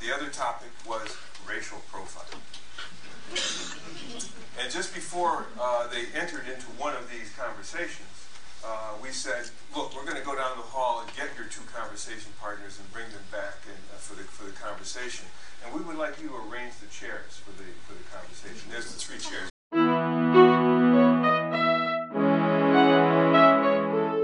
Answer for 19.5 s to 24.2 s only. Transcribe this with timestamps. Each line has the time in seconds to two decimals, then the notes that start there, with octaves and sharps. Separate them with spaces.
19.73 E3 B3 E4
20.33 F#4
20.93 C#5
21.23 D#5
21.53 E5
22.13 E3 G#3 C#4
22.73 F#5
23.33 E5
23.63 C#5
23.92 A4